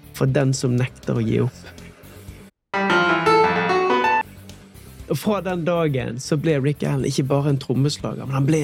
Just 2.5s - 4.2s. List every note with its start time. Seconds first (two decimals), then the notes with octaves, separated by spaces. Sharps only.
2.74 G3
2.90 F3
3.09 E3
3.26 A4
3.44 F2
3.56 F2
3.69 F#4
3.90 B3
4.04 A5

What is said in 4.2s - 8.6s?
Og Fra den dagen så ble Rick Allen ikke bare en trommeslager, men han ble